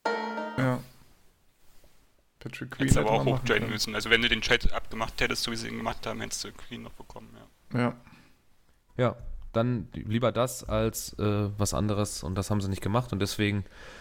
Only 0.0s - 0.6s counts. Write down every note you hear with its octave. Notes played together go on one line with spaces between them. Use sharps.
A3 A#4
D#4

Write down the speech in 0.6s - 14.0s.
ja. Patrick Queen. Hättest aber auch hochtraden müssen. Also wenn du den Trade abgemacht hättest, so wie sie ihn gemacht haben, hättest du Queen noch bekommen, ja. Ja. Ja, dann lieber das als äh, was anderes und das haben sie nicht gemacht und deswegen